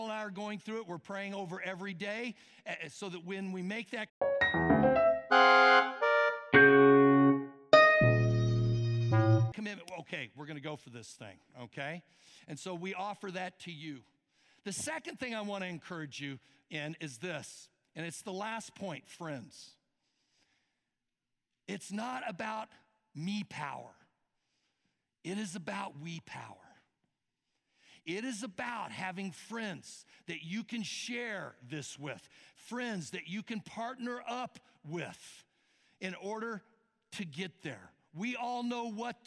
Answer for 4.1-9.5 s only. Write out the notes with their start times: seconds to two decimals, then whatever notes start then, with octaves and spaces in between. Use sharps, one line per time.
4.21 C#5
4.41 A#6
4.54 E2
4.70 D2
4.83 C4
4.96 E5
5.31 C4 G#4 F5 F#5 C6 F#6
6.02 A#4 D5
6.54 C#3 F#4 G#4 G6
7.73 D#5
8.01 D#1 A#2
9.11 A2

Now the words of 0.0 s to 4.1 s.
and I are going through it. We're praying over every day eh, eh, so that when we make that